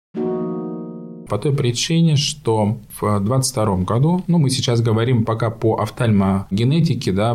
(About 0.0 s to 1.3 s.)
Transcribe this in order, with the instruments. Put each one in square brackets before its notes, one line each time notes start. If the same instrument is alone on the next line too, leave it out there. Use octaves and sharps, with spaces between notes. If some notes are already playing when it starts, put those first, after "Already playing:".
[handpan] D#3 F3 A3 A#3 D#4 F#4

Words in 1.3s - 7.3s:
По той причине, что в 2022 году, ну, мы сейчас говорим пока по офтальмогенетике, да,